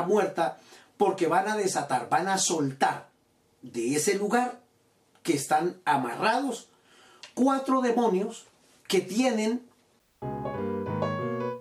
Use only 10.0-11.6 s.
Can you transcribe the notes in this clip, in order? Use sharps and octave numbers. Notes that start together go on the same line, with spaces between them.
C#2 B2 G#3 G#4
C#5
G2 G3 A#3 B4
G#2 D#3 A#3 B4
C#5
B2 A#3
B4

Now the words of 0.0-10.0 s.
muerta porque van a desatar, van a soltar de ese lugar que están amarrados cuatro demonios que tienen